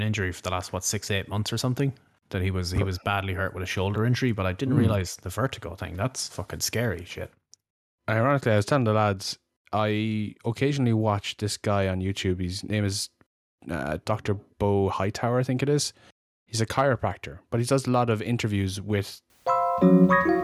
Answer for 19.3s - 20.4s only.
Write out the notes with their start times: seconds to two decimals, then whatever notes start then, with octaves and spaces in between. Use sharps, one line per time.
19.47 C5 F5 B5 C6 E6
19.81 F3 F#3 C#4 F#4 C#5
20.09 C#5 B5 C#6 D#6 G#6 A#6
20.25 E4 F#4 F5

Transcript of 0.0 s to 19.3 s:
an injury for the last what six, eight months or something. That he was he was badly hurt with a shoulder injury, but I didn't Hmm. realize the vertigo thing. That's fucking scary shit. Ironically, I was telling the lads, I occasionally watch this guy on YouTube. His name is uh, Dr. Beau Hightower, I think it is. He's a chiropractor, but he does a lot of interviews with